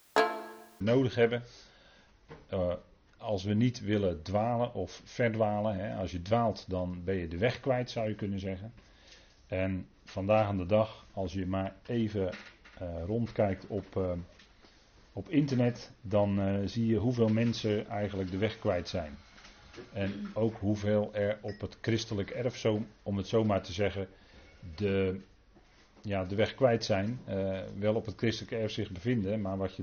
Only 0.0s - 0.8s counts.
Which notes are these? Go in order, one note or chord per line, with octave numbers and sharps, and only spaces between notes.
A3 E4 F4